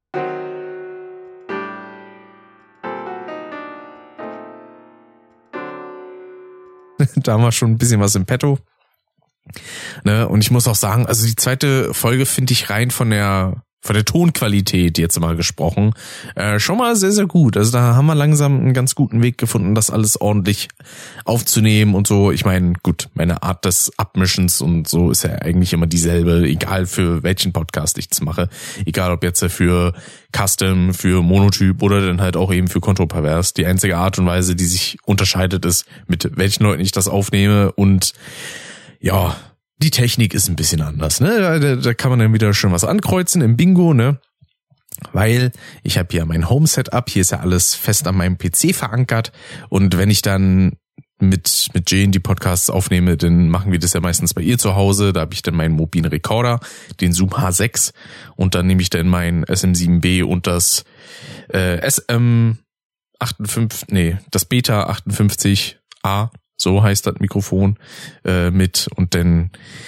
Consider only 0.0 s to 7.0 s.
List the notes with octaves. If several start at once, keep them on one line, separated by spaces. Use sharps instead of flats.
D#3 F#3 C4 F#4
A2 G3 D4 G4
A#2 G3 C4 A4
F#4
D#4
D4
A#2 A3 C4 D#4
D3 F#3 C4 D4